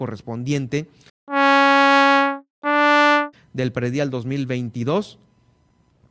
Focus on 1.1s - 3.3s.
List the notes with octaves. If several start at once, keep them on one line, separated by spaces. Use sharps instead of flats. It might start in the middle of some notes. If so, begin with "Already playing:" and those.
C#4
D4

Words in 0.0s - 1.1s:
correspondiente